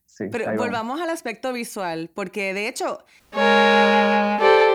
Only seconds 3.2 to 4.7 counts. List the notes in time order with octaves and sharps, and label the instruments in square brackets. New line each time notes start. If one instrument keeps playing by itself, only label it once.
[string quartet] G#3 [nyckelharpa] A#4 C#5
[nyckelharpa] G4 C5 [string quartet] A4 D5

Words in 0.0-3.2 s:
Sí, pero volvamos al aspecto visual, porque de hecho,